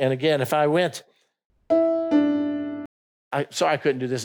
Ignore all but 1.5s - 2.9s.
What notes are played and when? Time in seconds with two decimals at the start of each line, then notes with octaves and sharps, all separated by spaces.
1.70 E4
2.11 D4